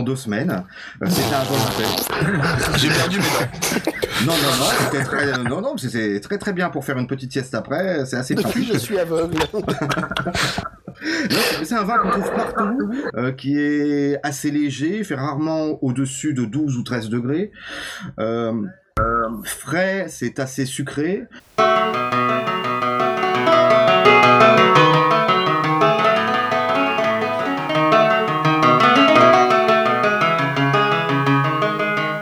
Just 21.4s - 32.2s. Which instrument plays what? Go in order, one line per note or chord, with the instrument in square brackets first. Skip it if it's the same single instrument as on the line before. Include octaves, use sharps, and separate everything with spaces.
[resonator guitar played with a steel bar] A3 F#4
F#3
B2
B2
A3
F#3
B2
B2
A3 F#4
F#3
F#4
B2
E4
B2
A3
F#3
B2 G#4
B2
A3 B4
F#3
D#3 B4
D#3
A3
F#3
D#3
D#3
A3 G#4
F#3
A3
A2
B3
A2
A3 B3
F#3
C#4
A2
A3
A2
A3 B3
F#3
C#4
D#3
D#4
D#3
A3 F#4
F#3
D#3
D#3
B2
A3 B3
A3 C#4
D#4
B2
E4
B2 F#4
A3
A3
B2
G#3
E3
C#3
C#3
G#3 G#4
E3
C#3
C#3
D#3
G#3
G#3
D#3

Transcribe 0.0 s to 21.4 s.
deux semaines. Euh, C'était un vin J'ai perdu mes dents. Non, non, non, c'était très, euh, non, non, c'est- c'est très très bien pour faire une petite sieste après. C'est assez Depuis, pratique. je suis aveugle. C'est- un vin qu'on trouve partout, euh, qui est assez léger, fait rarement au-dessus de 12 ou 13 degrés. Euh, euh, frais, c'est assez sucré,